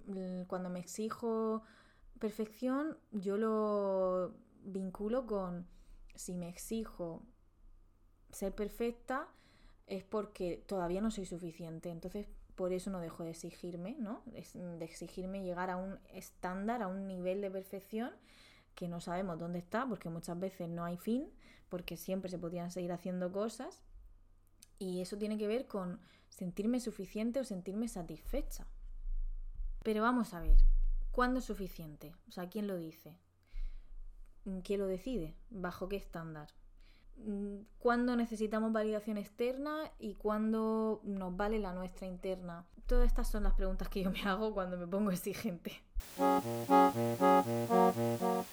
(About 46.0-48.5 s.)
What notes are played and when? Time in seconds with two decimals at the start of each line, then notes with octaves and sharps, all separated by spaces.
46.18 F#3 C#4 G#4
46.43 A#2
46.68 F#3 C#4 G#4
46.93 A#2
47.19 F#3 C#4 G#4
47.44 A#2
47.69 F#3 A#3
47.94 A#2
48.20 F#3 A#3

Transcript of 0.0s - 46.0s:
Cuando me exijo perfección, yo lo vinculo con si me exijo ser perfecta es porque todavía no soy suficiente. Entonces, por eso no dejo de exigirme, ¿no? De exigirme llegar a un estándar, a un nivel de perfección que no sabemos dónde está, porque muchas veces no hay fin, porque siempre se podían seguir haciendo cosas. Y eso tiene que ver con sentirme suficiente o sentirme satisfecha. Pero vamos a ver, ¿cuándo es suficiente? O sea, ¿quién lo dice? ¿Quién lo decide? ¿Bajo qué estándar? ¿Cuándo necesitamos validación externa y cuándo nos vale la nuestra interna? Todas estas son las preguntas que yo me hago cuando me pongo exigente.